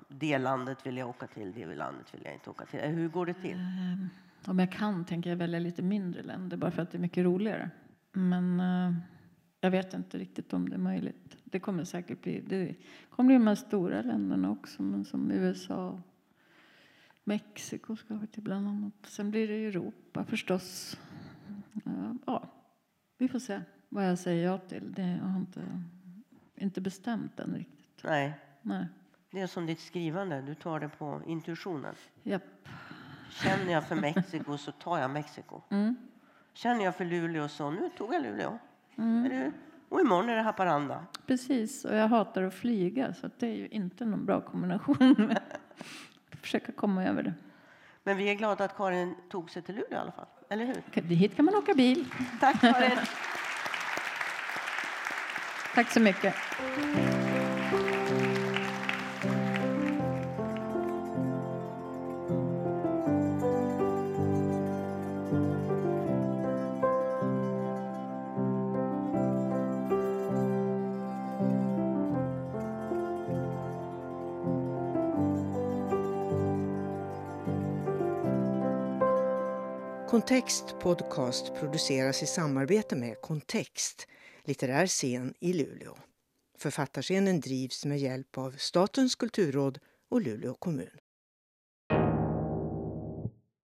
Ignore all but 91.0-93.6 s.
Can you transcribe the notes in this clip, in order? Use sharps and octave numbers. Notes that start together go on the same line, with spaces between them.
A1 D#2 G#2 D3 D#3 D#5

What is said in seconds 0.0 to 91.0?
Det landet vill jag åka till, det landet vill jag inte åka till. Hur går det till? Um, om jag kan tänker jag välja lite mindre länder bara för att det är mycket roligare. Men uh, jag vet inte riktigt om det är möjligt. Det kommer säkert bli, det kommer bli de här stora länderna också, men som USA Mexiko ska vi till bland annat. Sen blir det Europa förstås. Uh, ja, vi får se vad jag säger ja till. Det har jag inte, inte bestämt än riktigt. Nej. Nej. Det är som ditt skrivande, du tar det på intuitionen. Japp. Känner jag för Mexiko så tar jag Mexiko. Mm. Känner jag för Luleå så nu tog jag Luleå. Mm. Och imorgon är det Haparanda. Precis, och jag hatar att flyga så det är ju inte någon bra kombination. Försöka komma över det. Men vi är glada att Karin tog sig till Luleå i alla fall, eller hur? Hit kan man åka bil. Tack Karin. Tack så mycket. Kontext Podcast produceras i samarbete med Kontext, litterär scen i Luleå. Författarscenen drivs med hjälp av Statens kulturråd och Luleå kommun.